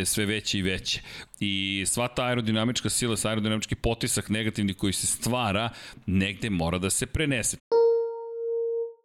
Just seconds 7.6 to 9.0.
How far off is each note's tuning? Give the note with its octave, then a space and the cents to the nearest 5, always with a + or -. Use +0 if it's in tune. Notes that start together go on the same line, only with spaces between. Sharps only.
A#4 -15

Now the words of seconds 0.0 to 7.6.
sve veće i veće. I sva ta aerodinamička sila, sa aerodinamički potisak negativni koji se stvara, negde mora da se prenese.